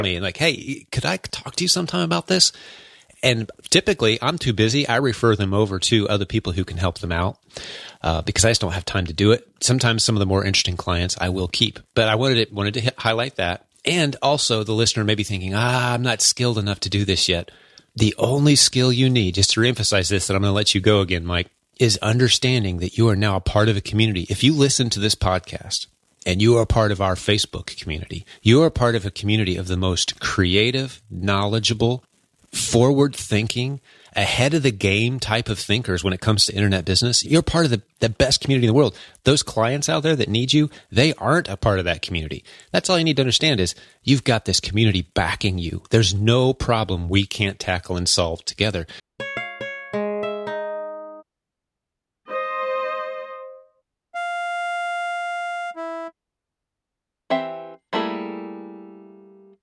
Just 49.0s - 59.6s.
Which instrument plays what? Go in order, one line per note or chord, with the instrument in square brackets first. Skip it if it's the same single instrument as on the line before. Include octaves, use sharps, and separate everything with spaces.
[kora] C#5
F5
C#5
G#3
E5
D#4
[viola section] C5 D#5
[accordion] F5
E4
[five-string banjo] E3 C4 G4 E5
G3 A3 A#3 E4 G#4